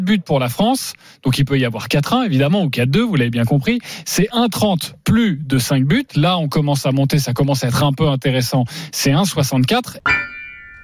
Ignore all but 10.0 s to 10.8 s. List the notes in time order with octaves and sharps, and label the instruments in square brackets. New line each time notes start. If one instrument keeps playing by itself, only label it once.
[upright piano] F6 F#6 A6 B6 C#7 D7